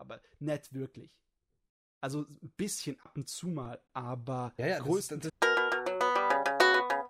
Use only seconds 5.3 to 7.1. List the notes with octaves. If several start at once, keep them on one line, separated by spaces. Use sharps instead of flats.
B2 A#4
B2
B2
F#3
B3
G3
C#3
C#3
B3 F#4
B3
C#3